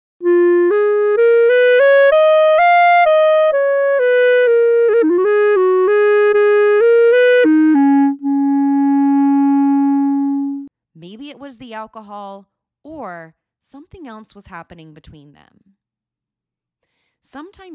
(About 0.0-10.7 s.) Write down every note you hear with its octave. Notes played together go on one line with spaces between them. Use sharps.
F4
G#4
A#4
B4
C#5
D#5
F5
D#5
C#5
B4
A#4
G#4
A#4
D#4
F4
F#4
G#4
F#4
G#4
G#4
A#4
B4
D#4
C#4
C#4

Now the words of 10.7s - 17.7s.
Maybe it was the alcohol, or something else was happening between them. Sometime